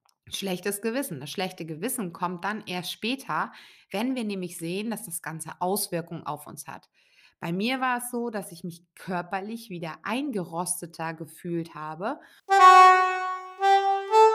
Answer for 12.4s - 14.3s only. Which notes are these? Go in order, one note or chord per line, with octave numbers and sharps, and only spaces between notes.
G4
F#4
G4
A4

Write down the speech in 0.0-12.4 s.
schlechtes Gewissen. Das schlechte Gewissen kommt dann erst später, wenn wir nämlich sehen, dass das Ganze Auswirkungen auf uns hat. Bei mir war es so, dass ich mich körperlich wieder eingerosteter gefühlt habe